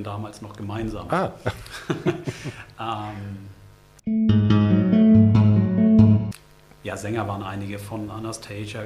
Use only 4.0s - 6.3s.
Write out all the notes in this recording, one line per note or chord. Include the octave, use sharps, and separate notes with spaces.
A3
G#2
G#2
F#3
A3
G#2
G#2
F#3
A3
G#2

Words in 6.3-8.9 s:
ja, Sänger waren einige von Anastasia